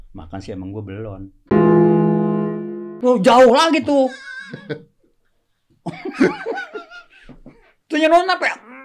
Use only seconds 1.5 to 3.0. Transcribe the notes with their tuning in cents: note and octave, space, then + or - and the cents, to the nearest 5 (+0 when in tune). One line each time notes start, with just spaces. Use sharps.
E3 -20 G#3 +10 F4 +0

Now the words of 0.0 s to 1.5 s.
makan sih emang gua belum.